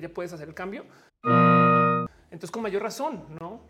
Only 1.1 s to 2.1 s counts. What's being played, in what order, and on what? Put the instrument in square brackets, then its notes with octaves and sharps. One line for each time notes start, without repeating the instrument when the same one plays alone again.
[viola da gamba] B2 F3 [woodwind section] A#4 D5 D#6